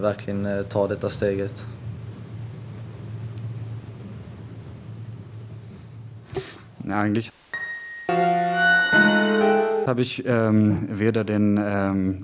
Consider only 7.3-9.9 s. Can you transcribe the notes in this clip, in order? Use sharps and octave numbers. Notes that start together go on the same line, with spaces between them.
A#6
F3 F#4 F5 E7
F#6 A#6
G#3 A3 D#4 F4 A4
G#4 E5 G5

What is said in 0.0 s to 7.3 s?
verkligen eh, ta detta steget. Eigentlich